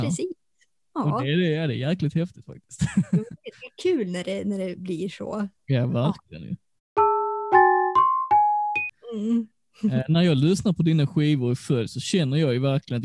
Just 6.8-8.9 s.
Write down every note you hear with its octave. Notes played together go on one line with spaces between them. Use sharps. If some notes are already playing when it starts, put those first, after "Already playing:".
G#4 A5 E6
F#4 G5 G#5 C6 A6
C6 C#6
G#5
D#7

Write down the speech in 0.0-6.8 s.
precis. Och Ja, det, är det, ja, det är jäkligt häftigt faktiskt. det är kul när det, när det blir så. ja, verkligen. ju.